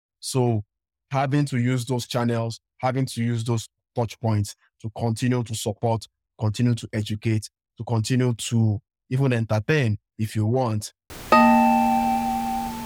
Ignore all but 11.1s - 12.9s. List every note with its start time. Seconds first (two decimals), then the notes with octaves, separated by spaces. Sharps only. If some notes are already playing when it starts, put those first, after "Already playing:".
11.32 A#3 D#5 G5 A5